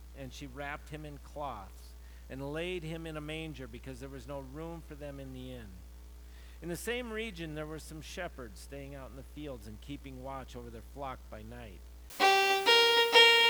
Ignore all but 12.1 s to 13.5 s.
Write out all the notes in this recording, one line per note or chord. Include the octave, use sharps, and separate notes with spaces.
G4
A#4
A#4